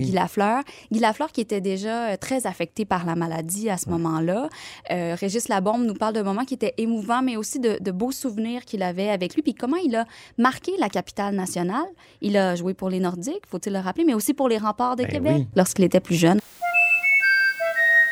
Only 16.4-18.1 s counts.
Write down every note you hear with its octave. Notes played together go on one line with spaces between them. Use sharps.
F5
E7
C#7
G6
E5
A#6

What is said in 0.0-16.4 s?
Guy Lafleur. Guy Lafleur qui était déjà très affecté par la maladie à ce moment-là. Régis Labombe nous parle d'un moment qui était émouvant, mais aussi de, de beaux souvenirs qu'il avait avec lui, puis comment il a marqué la capitale nationale. Il a joué pour les Nordiques, faut-il le rappeler, mais aussi pour les remparts de Ben Québec oui. lorsqu'il était plus jeune.